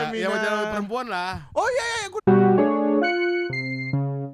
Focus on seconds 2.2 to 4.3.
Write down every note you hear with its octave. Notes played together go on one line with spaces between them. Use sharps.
B2 G3 F#4 G4
A3 D4 G#4 C#5
F4 F#6 C#7
C3 C7
C#3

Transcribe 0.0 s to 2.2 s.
Femina. majalah perempuan lah. oh iya iya gue